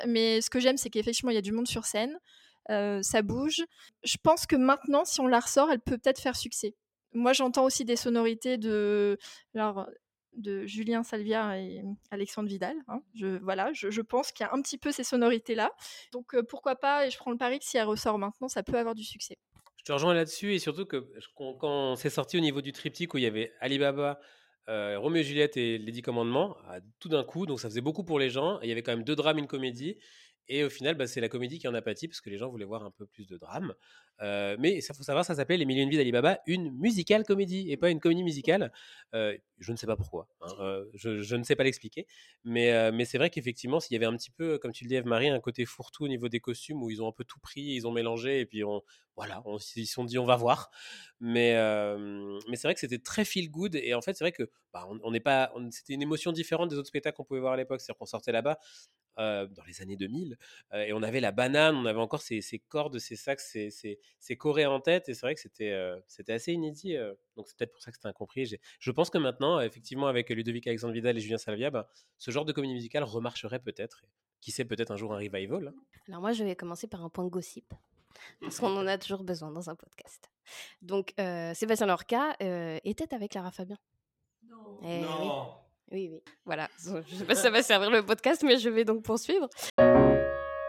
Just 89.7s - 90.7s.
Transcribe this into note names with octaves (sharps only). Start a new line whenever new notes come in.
B2 C#5 D#5
C#2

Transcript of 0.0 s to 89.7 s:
Mais ce que j'aime c'est qu'effectivement il y a du monde sur scène euh, ça bouge. Je pense que maintenant, si on la ressort, elle peut peut-être faire succès. Moi, j'entends aussi des sonorités de. Alors, de Julien Salvia et Alexandre Vidal. hein. Je, voilà, je, pense qu'il y a un petit peu ces sonorités-là. Donc euh, pourquoi pas, et je prends le pari que si elle ressort maintenant, ça peut avoir du succès. Je te rejoins là-dessus et surtout que quand, c'est sorti au niveau du triptyque où il y avait Alibaba, euh, Roméo et Juliette et Les Dix Commandements, tout d'un coup, donc ça faisait beaucoup pour les gens. Et il y avait quand même deux drames, une comédie. Et au final, bah, c'est la comédie qui en a pâti parce que les gens voulaient voir un peu plus de drame. Euh, mais ça faut savoir, ça s'appelait Les Mille et une vies d'Alibaba, une musicale comédie et pas une comédie musicale. Euh, je ne sais pas pourquoi. hein, euh, je, je ne sais pas l'expliquer. Mais, euh, mais c'est vrai qu'effectivement, s'il y avait un petit peu, comme tu le dis, Eve-Marie, un côté fourre-tout au niveau des costumes où ils ont un peu tout pris, ils ont mélangé et puis on, voilà, ils se sont dit on va voir. Mais, euh, mais c'est vrai que c'était très feel good et en fait, c'est vrai que bah, on n'est pas, c'était une émotion différente des autres spectacles qu'on pouvait voir à l'époque. C'est-à-dire qu'on sortait là-bas euh, dans les années 2000 euh, et on avait la banane, on avait encore ces, ces cordes, ces sacs, ces, ces, ces chorés en tête et c'est vrai que c'était euh, c'était assez inédit. euh. donc c'est peut-être pour ça que c'était incompris. Je pense que maintenant, effectivement, avec Ludovic Alexandre Vidal et Julien Salvia, bah, ce genre de comédie musicale remarcherait peut-être. Qui sait, peut-être un jour un revival. hein. Alors moi, je vais commencer par un point de gossip, parce qu'on en a toujours besoin dans un podcast. Donc, euh, Sébastien Lorca euh, était avec Lara Fabien. Eh oui. Oui, oui. Voilà. Je ne sais pas si ça va servir le podcast, mais je vais donc poursuivre.